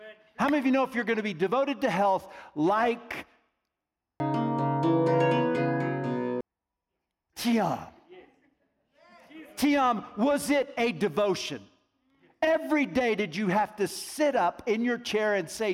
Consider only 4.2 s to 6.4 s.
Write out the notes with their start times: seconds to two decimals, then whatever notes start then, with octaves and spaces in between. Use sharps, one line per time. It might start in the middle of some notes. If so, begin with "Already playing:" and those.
Already playing: C#3 D#4
4.34 A#3
4.58 C#3
4.83 E3
5.06 C#3 A#4
5.20 C#5
5.31 B3 B4
5.55 C#3 G#4
5.80 F#3
6.04 B2